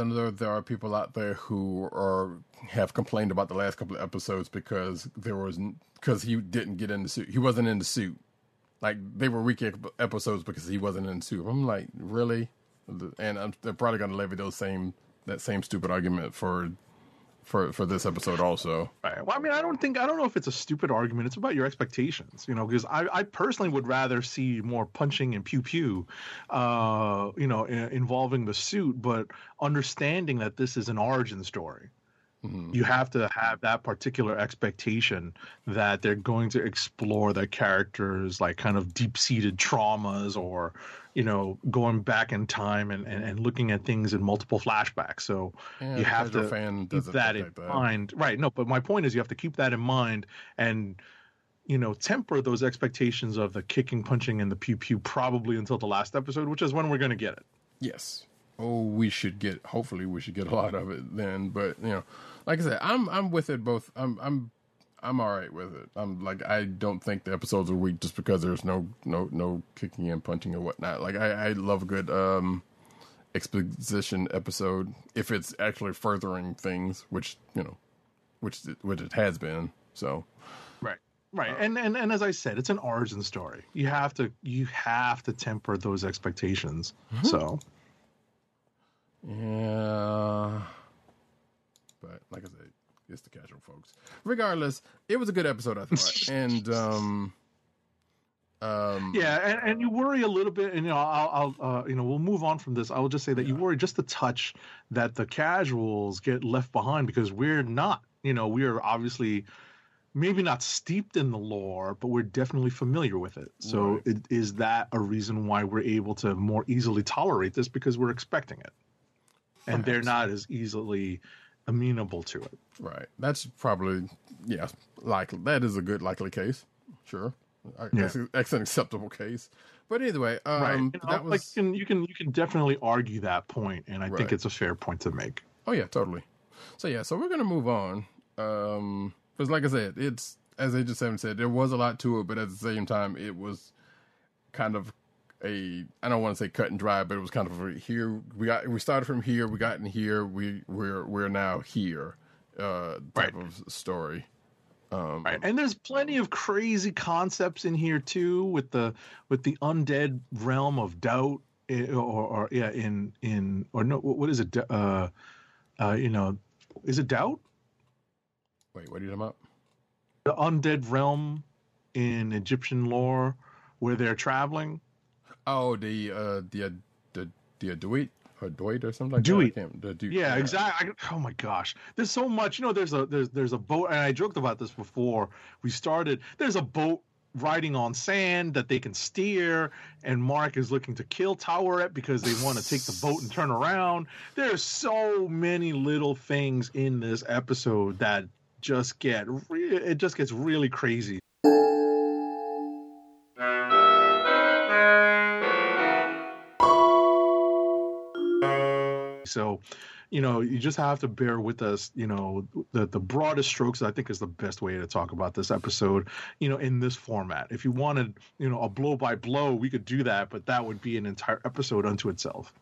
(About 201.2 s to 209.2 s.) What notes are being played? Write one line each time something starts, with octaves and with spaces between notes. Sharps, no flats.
D4 A4 F5 G5 G#5
B2
G2 A#2 E5
C4 C#4 D#4 B4
G#3
A2 F3 F#3 A#3 B3
C#3 E3 A#3 B3 F#4
F4 B4 E5 B5 C#6
D4 F4
C#3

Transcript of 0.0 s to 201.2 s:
I know there are people out there who are have complained about the last couple of episodes because there was because he didn't get in the suit. He wasn't in the suit. Like they were weak episodes because he wasn't in the suit. I'm like, really? And I'm, they're probably going to levy those same that same stupid argument for for for this episode also. Right. Well, I mean, I don't think I don't know if it's a stupid argument. It's about your expectations, you know. Because I, I personally would rather see more punching and pew pew, uh, you know, i- involving the suit, but understanding that this is an origin story. Mm-hmm. You have to have that particular expectation that they're going to explore their characters' like kind of deep seated traumas or, you know, going back in time and, and, and looking at things in multiple flashbacks. So Yeah, you have to fan keep that in that. mind. Right. No, but my point is you have to keep that in mind and you know temper those expectations of the kicking, punching, and the pew pew probably until the last episode, which is when we're going to get it. Yes. Oh, we should get. Hopefully, we should get a lot of it then. But you know, like I said, I'm I'm with it both. I'm I'm I'm all right with it. I'm like I don't think the episodes are weak just because there's no no no kicking and punching and whatnot. Like I I love a good um exposition episode if it's actually furthering things, which you know, which it, which it has been. So Right. Right. and, and and as I said, it's an origin story. You have to you have to temper those expectations. So Yeah. But like I said, it's the casual folks. Regardless, it was a good episode, I thought. and um Um, Yeah, and, and you worry a little bit, and you know, I'll, I'll uh, you know, we'll move on from this. I will just say that you worry just a touch that the casuals get left behind because we're not, you know, we are obviously maybe not steeped in the lore, but we're definitely familiar with it. So, Right. it, is that a reason why we're able to more easily tolerate this because we're expecting it, and they're not as easily amenable to it? Right. That's probably yeah, likely. That is a good likely case. Sure. I- Yeah. That's, that's an acceptable case. But either way, um, right. You know, that like was you can, you can you can definitely argue that point, and I think it's a fair point to make. Oh yeah, totally. So yeah, so we're gonna move on. Um, because like I said, it's as Agent Seven said, there was a lot to it, but at the same time, it was kind of a I don't want to say cut and dry, but it was kind of a here we got we started from here, we got in here, we we're we're now here uh type Right. of story. Right. And there's plenty of crazy concepts in here too with the with the undead realm of doubt eh, or, or yeah in in or no what what is it uh uh you know is it doubt Wait, what are you talking about? the undead realm in Egyptian lore where they're traveling Oh, the uh the uh, the the uh, Duat or uh, Duat or something like Duat. that. I. Yeah, exactly. Oh my gosh, there's so much. You know, there's a there's there's a boat, and I joked about this before we started. There's a boat riding on sand that they can steer, and Mark is looking to kill Taweret because they want to take the boat and turn around. There's so many little things in this episode that just get re- it just gets really crazy.